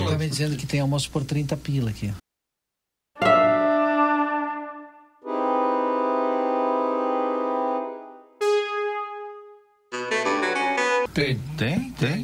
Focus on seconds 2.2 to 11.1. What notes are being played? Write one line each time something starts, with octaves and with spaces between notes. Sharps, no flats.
D4 E5 F5
C4 D#4 E4 G4 G#4 B4
G#4
B2
A3
G2
F#3
C#4
B3